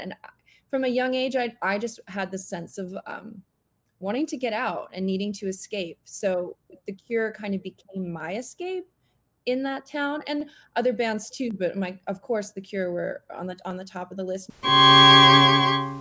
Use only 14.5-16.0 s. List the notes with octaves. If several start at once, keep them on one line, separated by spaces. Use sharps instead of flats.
C#3 G4 C6 C#6 G#6